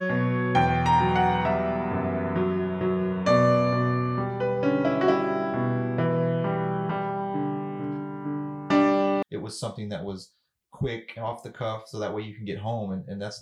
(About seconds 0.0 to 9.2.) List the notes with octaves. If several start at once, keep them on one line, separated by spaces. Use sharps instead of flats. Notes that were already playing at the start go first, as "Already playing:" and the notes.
Already playing: F#3 C#5
B2
E2 G5
A#5
F#3
F#5
G3 E5
F#2
F#3
F#3
B2 D5
B2
G3
B4
D3 C#4
E4
F#4
G3 E4
B2
E3
G3
G3
D3
D3
D3
G3 D4